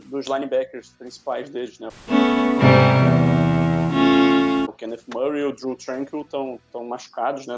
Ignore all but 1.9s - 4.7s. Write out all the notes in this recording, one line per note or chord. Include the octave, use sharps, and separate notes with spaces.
A3 B3 C#4
G#2 C3 G3
E2
A3 C#4 F4